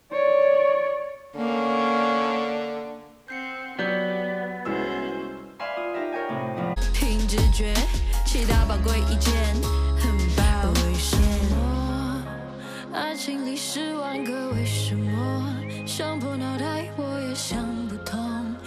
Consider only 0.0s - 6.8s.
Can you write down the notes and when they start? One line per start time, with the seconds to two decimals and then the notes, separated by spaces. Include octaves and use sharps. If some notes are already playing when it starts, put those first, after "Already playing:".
0.12 C#5 D5
1.36 D3 A#3 C#4
3.28 C4 F#5 G6 C7 C#7
3.79 F#3 B3 G4 D5 G6
4.65 C2 G#3 C#4 E4 F#4 B4 C5 E6
5.59 B4 D5 E5 F5 G#5 C6
5.77 F4 D#6
5.94 D#4 G4 A#4 D#5 E5
6.12 A#4 C#5 D#5 G5 G#5
6.29 A2 C3
6.56 E2 G#2 F3 E4 D#5